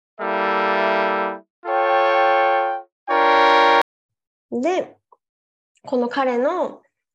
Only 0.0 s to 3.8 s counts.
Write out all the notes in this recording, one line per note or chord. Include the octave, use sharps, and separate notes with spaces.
G3 A#3 E4 A4 E5
F4 A4 C#5 G5
D4 F4 A#4 C#5 G5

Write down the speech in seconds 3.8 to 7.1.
で、この彼の、